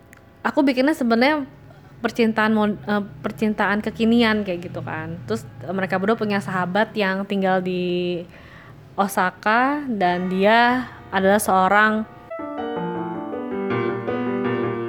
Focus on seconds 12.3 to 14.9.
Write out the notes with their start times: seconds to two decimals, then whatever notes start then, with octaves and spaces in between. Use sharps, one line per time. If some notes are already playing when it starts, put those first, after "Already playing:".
Already playing: E5
12.39 D4
12.57 A#3 F#5
12.76 F3
12.95 A2
13.14 D4
13.32 B3
13.51 G3
13.70 A#2
13.88 A#2
14.07 B3
14.26 G3
14.44 A#2
14.63 A#2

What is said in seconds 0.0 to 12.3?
aku bikinnya sebenarnya percintaan uh, percintaan kekinian kayak gitu kan. Terus mereka berdua punya sahabat yang tinggal di Osaka dan dia adalah seorang